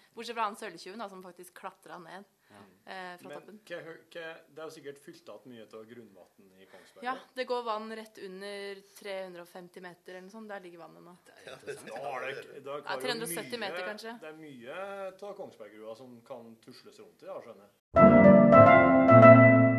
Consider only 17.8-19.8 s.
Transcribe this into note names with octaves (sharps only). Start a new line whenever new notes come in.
F2 D3 G3 A#3 E5
D5
A2 F3 C4 E5
F5
A#2 A3 C4 E5
E5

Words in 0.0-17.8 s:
Bortsett fra han sølvtjuven, som faktisk klatra ned eh, fra Men hva- det er jo sikkert fylt igjen mye av grunnvann i Kongsberg. Ja, det går vann rett under 350 meter eller noe sånt. Der ligger vannet nå. Ja, det, det, det, Ja, 370 meter, kanskje. Det er mye av Kongsberggrua som kan tusles rundt i, da, skjønner jeg.